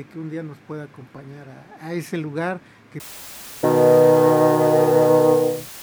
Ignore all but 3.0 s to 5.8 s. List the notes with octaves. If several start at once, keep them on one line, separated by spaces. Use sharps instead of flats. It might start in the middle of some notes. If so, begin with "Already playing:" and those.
B2 D#3